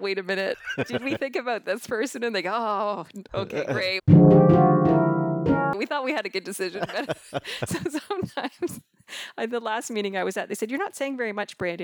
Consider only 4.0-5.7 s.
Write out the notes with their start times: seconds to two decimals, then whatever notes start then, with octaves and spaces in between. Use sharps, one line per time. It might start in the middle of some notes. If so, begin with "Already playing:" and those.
4.08 D3 D#3 F3 G#3 F#4
4.31 G4
4.49 F4 F#4
4.85 E4 A#4
5.46 C#4 A#4